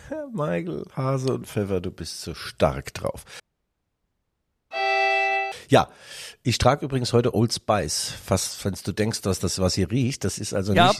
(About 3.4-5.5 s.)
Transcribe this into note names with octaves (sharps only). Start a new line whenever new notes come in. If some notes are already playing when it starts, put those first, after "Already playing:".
G4 E5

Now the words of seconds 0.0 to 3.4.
Michael, Hase und Pfeffer, du bist so stark drauf.